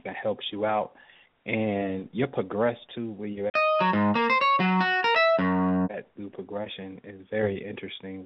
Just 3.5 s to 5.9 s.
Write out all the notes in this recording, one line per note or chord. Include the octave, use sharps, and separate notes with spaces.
D#5
F#3
G#2
A#3
C5
C#5
F#3
F#4
A#4
E5
F#2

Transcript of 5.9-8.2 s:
at through progression is very interesting